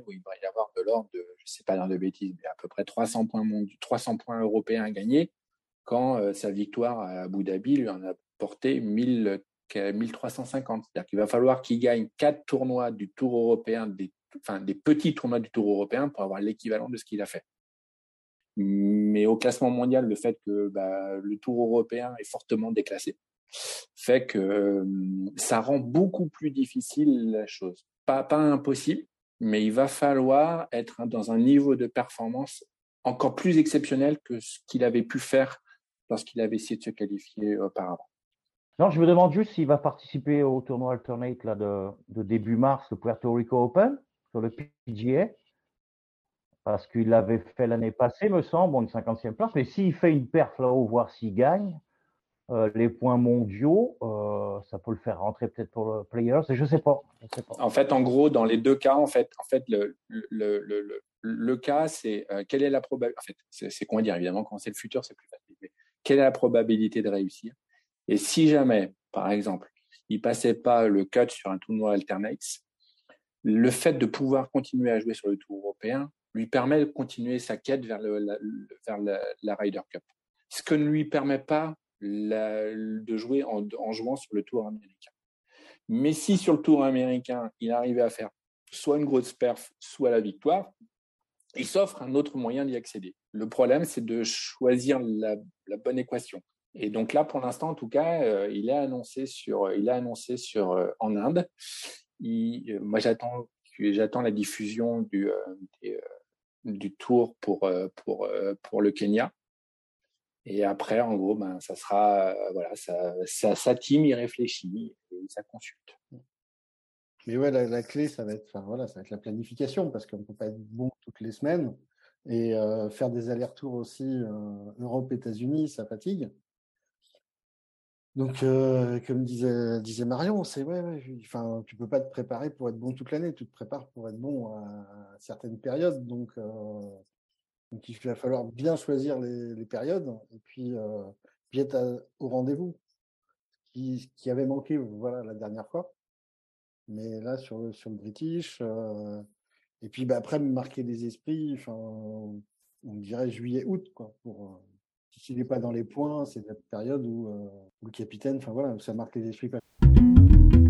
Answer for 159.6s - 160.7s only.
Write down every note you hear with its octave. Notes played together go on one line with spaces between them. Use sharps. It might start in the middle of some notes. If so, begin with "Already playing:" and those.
C2
F3 B3
F#2
E1 D#4
E2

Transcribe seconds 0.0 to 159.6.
où il va y avoir de l'ordre de, je sais pas dire de bêtises, mais à peu près 300 points, 300 points européens à gagner quand euh, sa victoire à Abu Dhabi lui en a porté 1000, 1350. C'est-à-dire qu'il va falloir qu'il gagne quatre tournois du Tour européen, enfin, des petits tournois du Tour européen pour avoir l'équivalent de ce qu'il a fait. Mais au classement mondial, le fait que bah, le Tour européen est fortement déclassé, fait que euh, ça rend beaucoup plus difficile la chose. Pas, impossible, mais il va falloir être dans un niveau de performance encore plus exceptionnel que ce qu'il avait pu faire lorsqu'il avait essayé de se qualifier auparavant. Non, je me demande juste s'il va participer au tournoi alternate là de, début mars, le Puerto Rico Open, sur le PGA, parce qu'il l'avait fait l'année passée, me semble, une cinquantième place, mais s'il fait une perf là-haut, voir s'il gagne, euh, les points mondiaux, euh, ça peut le faire rentrer peut-être pour le Players, et je sais sais pas. En fait, en gros, dans les deux cas, en fait, en fait, le le le le, le cas, c'est euh, quelle est la probabilité. En fait, c'est quoi dire évidemment quand c'est le futur, c'est plus facile. Mais quelle est la probabilité de réussir? Et si jamais, par exemple, il passait pas le cut sur un tournoi alternate, le fait de pouvoir continuer à jouer sur le tour européen lui permet de continuer sa quête vers le, la, vers la Ryder Cup. Ce que ne lui permet pas de jouer en, jouant sur le tour américain. Mais si sur le tour américain, il arrivait à faire soit une grosse perf, soit la victoire, il s'offre un autre moyen d'y accéder. Le problème, c'est de choisir la, bonne équation. Et donc là, pour l'instant, en tout cas, euh, il est annoncé sur, il a annoncé sur euh, en Inde. Euh, moi, j'attends, j'attends la diffusion du du tour pour pour pour le Kenya et après, en gros, ben, ça sera, euh, voilà, ça, ça, sa team y réfléchit et ça consulte. Mais ouais, la, clé, ça va être, enfin voilà, ça va être la planification parce qu'on peut pas être bon toutes les semaines et euh, faire des allers-retours aussi euh, Europe, États-Unis, ça fatigue. Donc, euh, comme disait, disait Marion, c'est ouais, ouais, enfin, tu peux pas te préparer pour être bon toute l'année. Tu te prépares pour être bon à certaines périodes. Donc, euh, donc il va falloir bien choisir les, les périodes et puis, euh, être au rendez-vous, qui, qui avait manqué voilà la dernière fois. Mais là sur le sur le British, euh, et puis bah, après marquer des esprits, enfin on dirait juillet-août quoi pour euh, s'il n'est pas dans les points, c'est la période où, euh, où, le capitaine, enfin voilà, ça marque les esprits pas